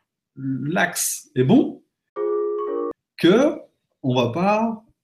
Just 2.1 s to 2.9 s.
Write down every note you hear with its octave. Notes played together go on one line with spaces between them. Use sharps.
F4 G#4 C5 D6
C#6
D4 F4 A#4 C#5 D6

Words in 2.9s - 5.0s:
que on va pas